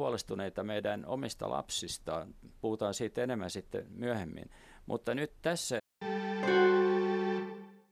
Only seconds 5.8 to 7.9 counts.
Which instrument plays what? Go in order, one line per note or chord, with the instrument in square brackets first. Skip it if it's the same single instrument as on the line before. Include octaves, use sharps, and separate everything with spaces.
[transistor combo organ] G3 A4
[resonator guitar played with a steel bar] F#4 C5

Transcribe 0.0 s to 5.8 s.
huolestuneita meidän omista lapsista, puhutaan siitä enemmän sitten myöhemmin. Mutta nyt tässä,